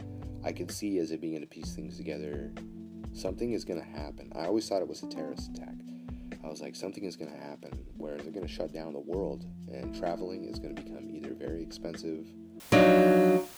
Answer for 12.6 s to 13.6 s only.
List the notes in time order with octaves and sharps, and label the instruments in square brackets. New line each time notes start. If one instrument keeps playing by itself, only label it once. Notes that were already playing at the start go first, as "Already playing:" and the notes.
[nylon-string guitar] F3 F#3 D4 D#4